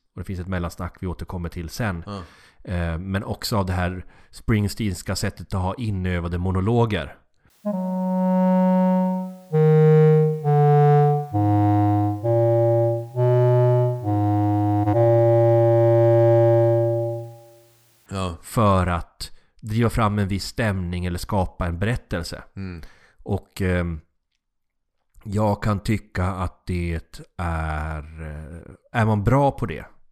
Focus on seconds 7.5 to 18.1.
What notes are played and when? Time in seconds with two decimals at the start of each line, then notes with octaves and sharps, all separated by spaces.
7.66 G#3
7.73 F#3
9.53 D#3
10.43 D3
11.33 G#2
12.24 A#2
13.13 B2
14.04 G#2
14.85 G#2
14.94 A#2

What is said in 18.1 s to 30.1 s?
För att driva fram en viss stämning eller skapa en berättelse. Mm. Och ehm, jag kan tycka att det är... eh, Är man bra på det,